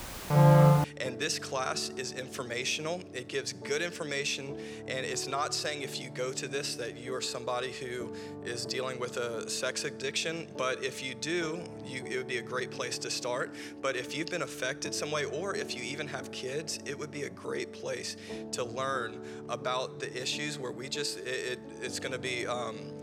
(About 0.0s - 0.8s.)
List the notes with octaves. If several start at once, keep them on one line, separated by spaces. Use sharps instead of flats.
D3 F3